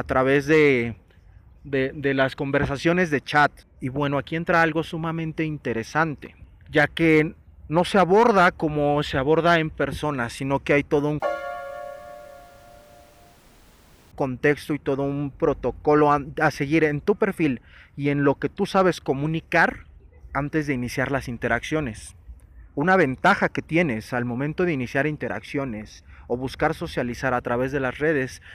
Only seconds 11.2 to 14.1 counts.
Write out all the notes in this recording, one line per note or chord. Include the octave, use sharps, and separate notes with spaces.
C#5 D5 F5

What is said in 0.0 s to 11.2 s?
través de, de, las conversaciones de chat. Y bueno, aquí entra algo sumamente interesante, ya que no se aborda como se aborda en persona, sino que hay todo un